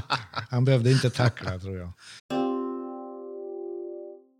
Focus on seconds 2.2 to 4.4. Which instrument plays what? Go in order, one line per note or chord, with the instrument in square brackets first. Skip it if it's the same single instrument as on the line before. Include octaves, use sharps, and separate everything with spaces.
[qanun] C4 [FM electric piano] F4 G4 D5